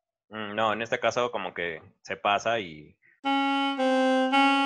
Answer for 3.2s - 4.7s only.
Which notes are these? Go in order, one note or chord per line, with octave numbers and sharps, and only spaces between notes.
C#4
C4
C#4